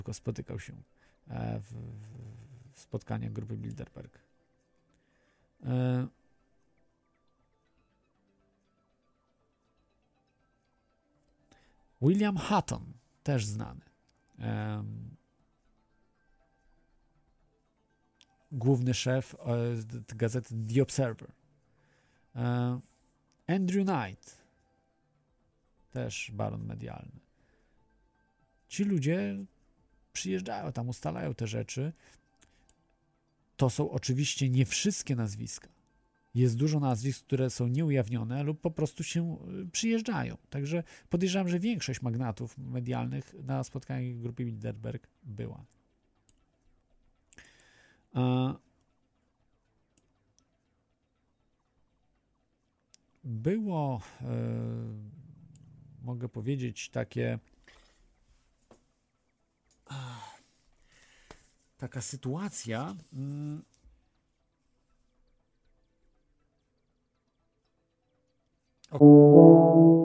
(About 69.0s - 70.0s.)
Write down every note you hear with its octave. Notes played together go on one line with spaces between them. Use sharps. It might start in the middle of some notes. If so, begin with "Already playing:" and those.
Already playing: D3
E3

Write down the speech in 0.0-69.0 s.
tylko spotykał się e, w, w, spotkaniach grupy Bilderberg. E, William Hutton, też znany. Główny szef e, gazety The Observer. E, Andrew Knight, też baron medialny. Ci ludzie przyjeżdżają tam, ustalają te rzeczy. To są oczywiście nie wszystkie nazwiska. Jest dużo nazwisk, które są nieujawnione lub po prostu się y, przyjeżdżają. Także podejrzewam, że większość magnatów medialnych na spotkaniach grupy Bilderberg była. było, e, mogę powiedzieć, takie. Taka sytuacja. Mm, o